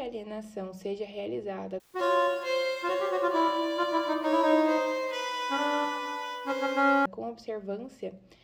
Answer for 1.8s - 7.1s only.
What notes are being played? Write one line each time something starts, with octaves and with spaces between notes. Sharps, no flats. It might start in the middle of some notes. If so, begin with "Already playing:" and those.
F#4
F4 C#5
C5
F4
F#4 C#5
G4
F#4
F4
E4 D5
F4
E4
D#4
D#4 C#5
E4
D#4
C5
B4
C#4
D4
C#4 C5
C#4
C#4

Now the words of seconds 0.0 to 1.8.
alienação seja realizada